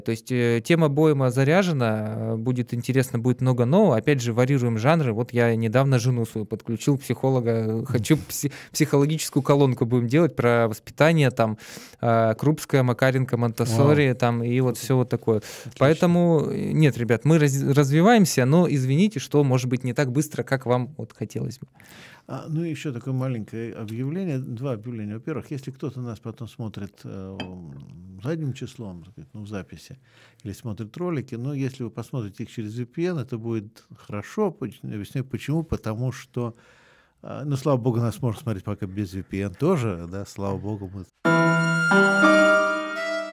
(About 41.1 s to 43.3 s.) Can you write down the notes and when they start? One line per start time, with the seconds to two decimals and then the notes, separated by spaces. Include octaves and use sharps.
41.25 E3 F6
41.91 G3
42.22 D#4 D6
42.96 E5